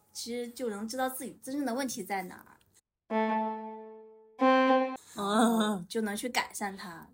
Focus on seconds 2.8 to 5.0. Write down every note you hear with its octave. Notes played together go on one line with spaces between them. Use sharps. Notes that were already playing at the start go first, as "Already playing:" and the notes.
A3
C4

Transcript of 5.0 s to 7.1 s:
嗯，就能去改善它。